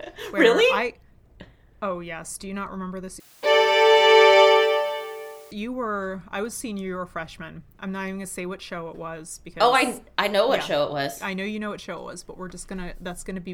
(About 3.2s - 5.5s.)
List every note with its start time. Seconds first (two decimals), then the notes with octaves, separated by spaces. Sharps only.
3.43 G4 A4 D5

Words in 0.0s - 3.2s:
where Really? I Oh yes. Do you not remember this?